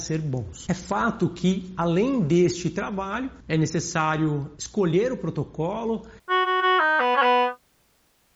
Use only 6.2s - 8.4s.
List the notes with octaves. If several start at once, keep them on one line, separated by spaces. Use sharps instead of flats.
F#4
F#4
F#4
D#4
B3
C#4
B3